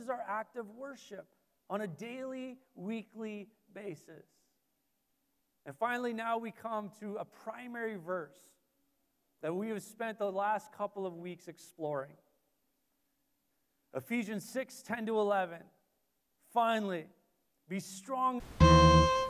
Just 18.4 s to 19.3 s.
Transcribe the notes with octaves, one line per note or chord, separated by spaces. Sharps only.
D#2 E3 C5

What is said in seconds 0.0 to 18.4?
is our act of worship on a daily, weekly basis. And finally, now we come to a primary verse that we have spent the last couple of weeks exploring. Ephesians 6 10 to 11. Finally, be strong